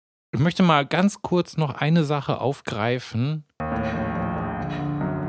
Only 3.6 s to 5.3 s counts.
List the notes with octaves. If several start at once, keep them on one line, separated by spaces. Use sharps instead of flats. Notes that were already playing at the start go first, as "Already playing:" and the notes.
Already playing: D#2
A2
A#1
A#1
A#1
D3
D3
F#2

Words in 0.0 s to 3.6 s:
ich möchte mal ganz kurz noch eine Sache aufgreifen,